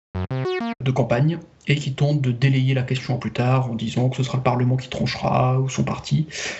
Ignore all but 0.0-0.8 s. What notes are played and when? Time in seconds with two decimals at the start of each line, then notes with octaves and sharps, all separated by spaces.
0.15 F#2
0.31 C3
0.45 F#4
0.60 A#3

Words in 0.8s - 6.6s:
de campagne et qui tente de délayer la question plus tard en disant que ce sera le Parlement qui tranchera ou son parti.